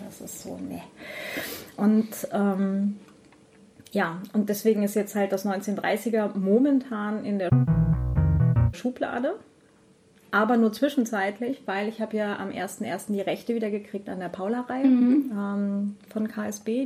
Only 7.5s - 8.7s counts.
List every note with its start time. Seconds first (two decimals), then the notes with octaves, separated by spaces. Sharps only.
7.52 C3 B3
7.67 A#1 D#3 E3
7.92 B1
8.15 C2 F2 D#3
8.40 B2 E3
8.56 B1 F2 A#2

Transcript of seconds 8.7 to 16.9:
Schublade aber nur zwischenzeitlich, weil ich habe ja am 1.1. die Rechte wieder gekriegt an der Paula-Reihe mhm. ähm, von KSB,